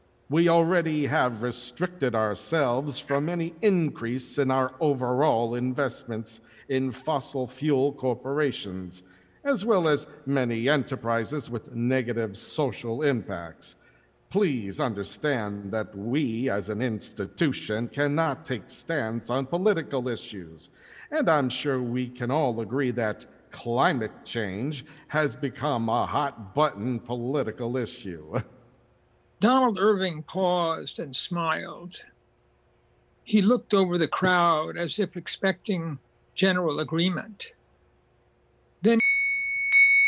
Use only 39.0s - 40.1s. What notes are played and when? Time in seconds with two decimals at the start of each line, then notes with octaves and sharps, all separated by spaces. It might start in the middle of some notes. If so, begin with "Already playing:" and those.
Already playing: C#7
39.72 C#7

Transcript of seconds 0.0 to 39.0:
We already have restricted ourselves from any increase in our overall investments in fossil fuel corporations, as well as many enterprises with negative social impacts. Please understand that we, as an institution, cannot take stands on political issues and I'm sure we can all agree that climate change has become a hot button political issue. Donald Irving paused and smiled. He looked over the crowd as if expecting general agreement. Then